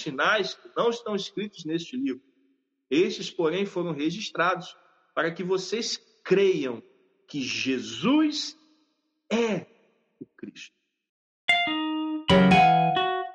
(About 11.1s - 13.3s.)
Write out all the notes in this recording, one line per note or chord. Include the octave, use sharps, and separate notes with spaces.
F5
D#4
C#3 E3 F#3 G4 A#4 B5
E3 F5 F#5 G#5
F#4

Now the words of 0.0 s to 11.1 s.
sinais que não estão escritos neste livro. Estes, porém, foram registrados para que vocês creiam que Jesus é o Cristo,